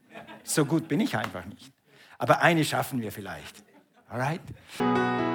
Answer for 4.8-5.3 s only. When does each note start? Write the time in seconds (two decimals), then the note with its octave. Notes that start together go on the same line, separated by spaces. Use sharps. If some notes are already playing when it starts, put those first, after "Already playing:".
Already playing: B2 F#3 B3 G#4
4.95 F#4
5.18 E4